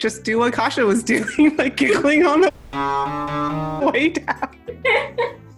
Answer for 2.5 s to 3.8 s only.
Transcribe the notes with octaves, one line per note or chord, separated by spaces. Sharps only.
C#3
D3
D3
D#3